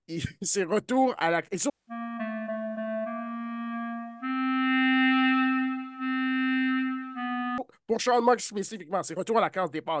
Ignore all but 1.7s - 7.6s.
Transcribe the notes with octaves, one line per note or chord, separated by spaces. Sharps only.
A#3
A3
A3
A3
A#3
C4
C4
B3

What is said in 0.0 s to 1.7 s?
c'est retour à la.